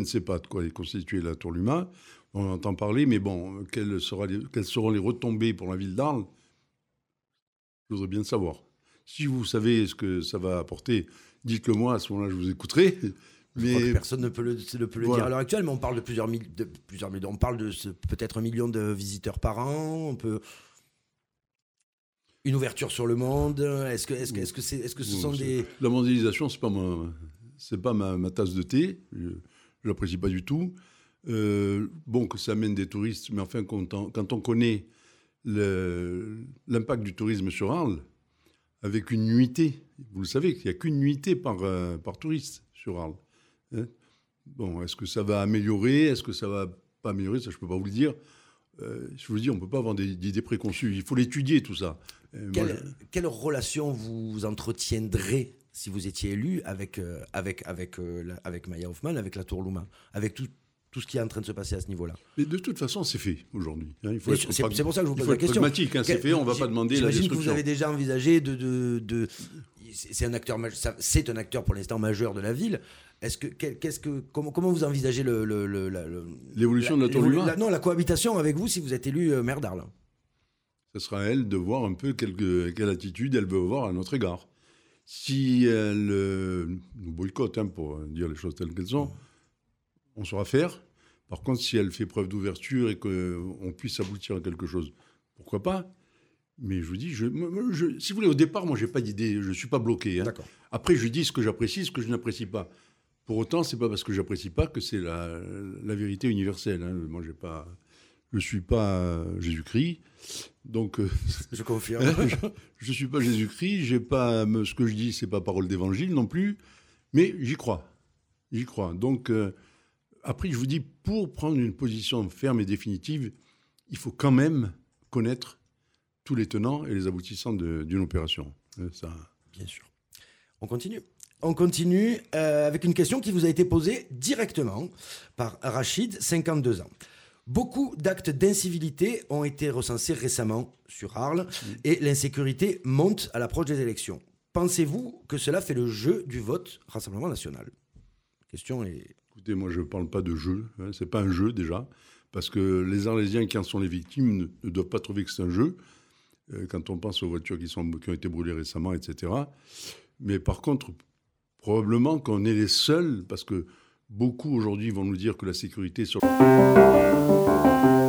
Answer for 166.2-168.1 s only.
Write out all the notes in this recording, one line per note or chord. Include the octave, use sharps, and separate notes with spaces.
C4
C3
G3
C2
D4
D3
G3
D2
C4
C3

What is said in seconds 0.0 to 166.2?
sais pas de quoi est constituée la tour Luma. On entend parler, mais bon, quelles, sera les- quelles seront les retombées pour la ville d'Arles? Je voudrais bien le savoir. Si vous savez ce que ça va apporter, dites-le moi, à ce moment-là, je vous écouterai. Je crois que Mais personne ne peut le, ne peut le Voilà. dire à l'heure actuelle, mais on parle de plusieurs, mille- de plusieurs millions. On parle de peut-être un million de visiteurs par an. On peut une ouverture sur le monde. Est-ce que, est-ce que, est-ce que, c'est, est-ce que ce sont des La mondialisation, c'est pas ma, c'est pas ma, ma tasse de thé. Je, je l'apprécie pas du tout. Euh, bon, que ça amène des touristes, mais enfin, quand on, quand on connaît l'impact du tourisme sur Arles, avec une nuitée, vous le savez, qu'il n'y a qu'une nuitée par, euh, par touriste sur Arles. hein. bon, est-ce que ça va améliorer? Est-ce que ça va pas améliorer? Ça, je peux pas vous le dire. Euh, je vous dis, on peut pas avoir des, des idées préconçues. Il faut l'étudier, tout ça. Euh, moi, quelle, je- quelle relation vous entretiendrez si vous étiez élu avec avec avec la- avec Maya Hoffman, avec la Tour Luma, avec tout tout ce qui est en train de se passer à ce niveau-là. Mais de toute façon, c'est fait aujourd'hui. hein. C'est prag- pour ça que je vous pose la question. pragmatique, hein, c'est fait, on va j'im- pas demander la J'imagine que vous destruction. avez déjà envisagé de. de, de- c'est un acteur c'est un acteur pour l'instant majeur de la ville. Est-ce que qu'est-ce que comment comment vous envisagez le L'évolution de la la- Non, la cohabitation avec vous si vous êtes élu euh, maire d'Arles. Ce sera à elle de voir un peu quelle, quelle attitude elle veut avoir à notre égard. Si elle euh, nous boycotte, hein, pour dire les choses telles qu'elles sont, on saura faire. Par contre, si elle fait preuve d'ouverture et qu'on puisse aboutir à quelque chose, pourquoi pas Mais je vous dis, je, je- si vous voulez, au départ, moi, j'ai pas d'idée, je suis pas bloqué. hein. Après, je dis ce que j'apprécie, ce que je n'apprécie pas. Pour autant, c'est pas parce que j'apprécie pas que c'est la, la vérité universelle. hein. Moi, j'ai pas, je suis pas Jésus-Christ, donc euh, Je confirme. je, je suis pas Jésus-Christ. J'ai pas ce que je dis, c'est pas parole d'évangile non plus, mais j'y crois, j'y crois. Donc euh, après, je vous dis, pour prendre une position ferme et définitive, il faut quand même connaître tous les tenants et les aboutissants d'une opération. Euh, Ça. Bien sûr. On continue. On continue euh, avec une question qui vous a été posée directement par Rachid, 52 ans. Beaucoup d'actes d'incivilité ont été recensés récemment sur Arles et l'insécurité monte à l'approche des élections. Pensez-vous que cela fait le jeu du vote Rassemblement national? Est... Écoutez, moi, je ne parle pas de jeu. Hein, c'est pas un jeu déjà, Parce que les Arlésiens qui en sont les victimes ne, doivent pas trouver que c'est un jeu. Euh, quand on pense aux voitures qui, ont été brûlées récemment, etc. Mais par contre, probablement qu'on est les seuls, parce que beaucoup aujourd'hui vont nous dire que la sécurité sur